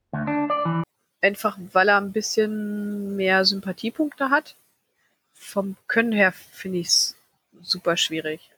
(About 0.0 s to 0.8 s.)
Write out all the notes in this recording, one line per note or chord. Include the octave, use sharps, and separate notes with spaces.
D2
D4
D5
E3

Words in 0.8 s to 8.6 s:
Einfach weil er ein bisschen mehr Sympathiepunkte hat. Vom Können her finde ich es super schwierig.